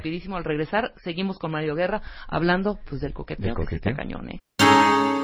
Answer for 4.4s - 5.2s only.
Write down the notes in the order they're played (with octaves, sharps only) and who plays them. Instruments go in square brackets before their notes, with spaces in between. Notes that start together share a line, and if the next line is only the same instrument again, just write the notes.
[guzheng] C#4 D#4 G#4 A4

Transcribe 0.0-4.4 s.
rapidísimo. Al regresar, seguimos con Mario Guerra hablando pues del coqueteo. Del que sí está coqueteo. cañón, ¿eh?